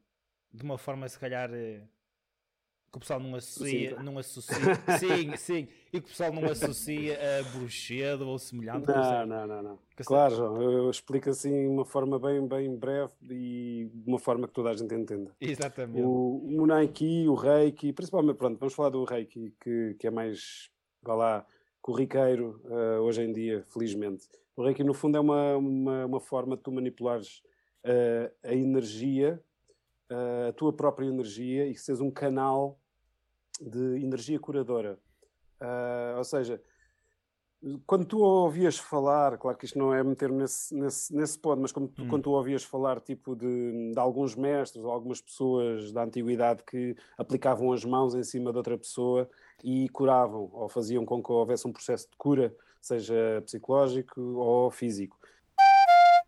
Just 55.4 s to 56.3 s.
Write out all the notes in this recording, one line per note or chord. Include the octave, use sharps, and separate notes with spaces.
G5
F5